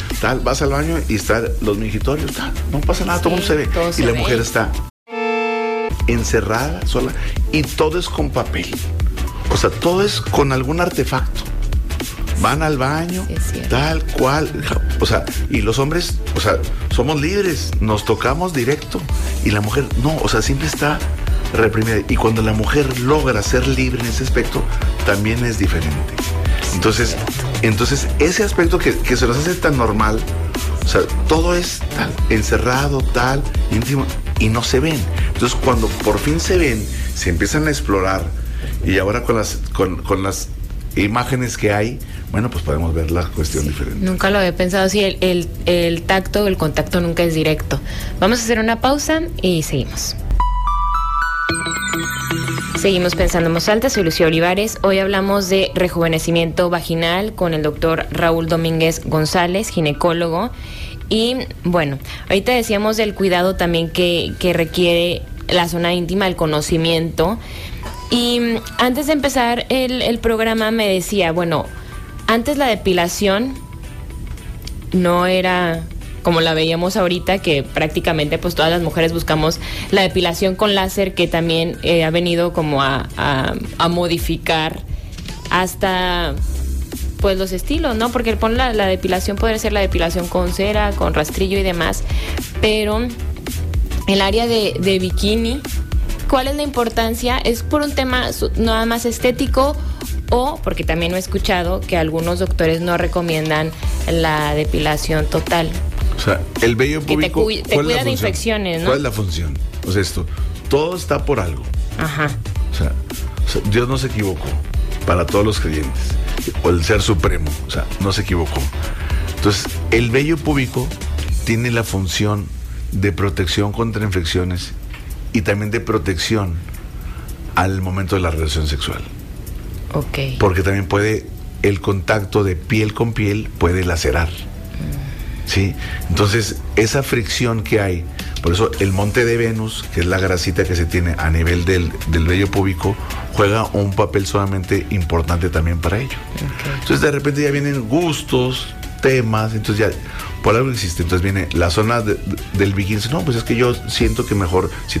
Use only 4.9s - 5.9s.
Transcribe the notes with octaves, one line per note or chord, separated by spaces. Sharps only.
A#3 A4